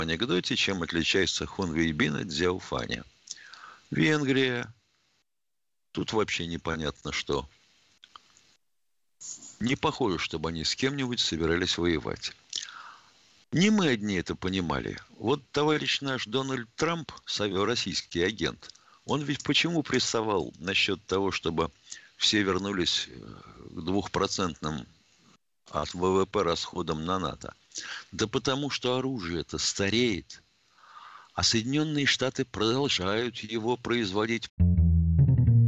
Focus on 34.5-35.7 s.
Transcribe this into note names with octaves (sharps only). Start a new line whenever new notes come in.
F2
E2
C#3
C3
B2
A#2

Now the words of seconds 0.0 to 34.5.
анекдоте, чем отличается хунвейбин от зяуфаня. Венгрия. Тут вообще непонятно что. Не похоже, чтобы они с кем-нибудь собирались воевать. Не мы одни это понимали. Вот товарищ наш Дональд Трамп, российский агент, он ведь почему приставал насчет того, чтобы все вернулись э, к двухпроцентным от ВВП расходам на НАТО? Да потому что оружие это стареет. А Соединенные Штаты продолжают его производить,